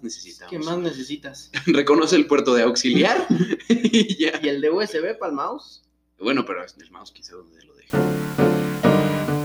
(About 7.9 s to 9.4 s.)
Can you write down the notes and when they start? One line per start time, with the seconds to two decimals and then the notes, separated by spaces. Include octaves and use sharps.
7.93 D3 F#3 A3 C4 F4
8.38 D3 F#3 A3 C4 F4
8.83 G2 D3 F#3 A#3 D#4
9.28 D3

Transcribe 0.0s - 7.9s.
necesitamos? ¿Qué más necesitas? Reconoce el puerto de auxiliar y ya. ¿Y el de USB para el mouse? Bueno, pero el mouse quizá donde lo